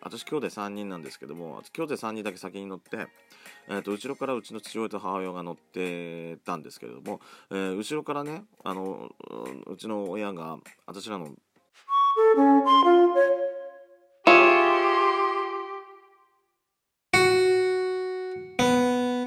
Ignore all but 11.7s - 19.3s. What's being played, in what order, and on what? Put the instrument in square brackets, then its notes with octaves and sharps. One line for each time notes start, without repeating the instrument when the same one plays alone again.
[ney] C#6
A4
C#4
C6
F4
C#5
[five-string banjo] F4 [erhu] G4 [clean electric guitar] G#4 C#5 E5 [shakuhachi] C6
[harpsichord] F#4
B3